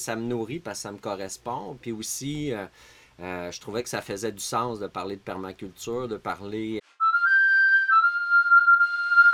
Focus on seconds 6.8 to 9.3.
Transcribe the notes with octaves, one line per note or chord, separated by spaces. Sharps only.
E6
F6
G6
E6
F6
F6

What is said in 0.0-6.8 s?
Ça me nourrit parce que ça me correspond. Puis aussi... Euh, euh, je trouvais que ça faisait du sens de parler de permaculture, de parler.